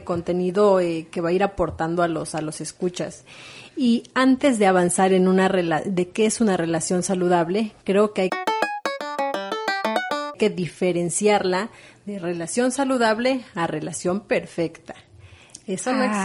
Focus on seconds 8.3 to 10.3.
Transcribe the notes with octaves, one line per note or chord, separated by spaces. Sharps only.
F#4
A4
G#5
C#5
D4
C#4
G3
A4
G4
A3
F#5
D4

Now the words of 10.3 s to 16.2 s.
que diferenciarla de relación saludable a relación perfecta. Eso no Ajá.